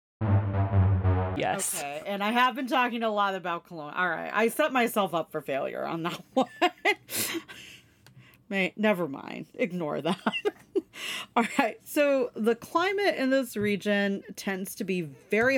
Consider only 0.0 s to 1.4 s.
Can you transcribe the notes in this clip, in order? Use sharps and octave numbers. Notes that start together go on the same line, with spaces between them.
A2
G2
G2
G2
F#2
F#2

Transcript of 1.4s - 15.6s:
yes. Okay. And I have been talking a lot about Cologne. All right. I set myself up for failure on that one. May, never mind. Ignore that. All right. So, the climate in this region tends to be very